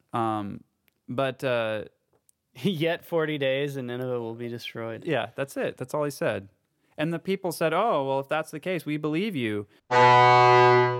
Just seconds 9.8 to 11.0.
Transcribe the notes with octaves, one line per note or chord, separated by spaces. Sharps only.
B2